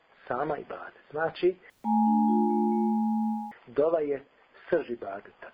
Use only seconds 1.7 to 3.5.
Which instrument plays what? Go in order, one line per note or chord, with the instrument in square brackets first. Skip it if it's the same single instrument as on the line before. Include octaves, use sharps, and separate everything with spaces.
[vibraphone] A3 G#5 A#5
D4
F4
A3
A3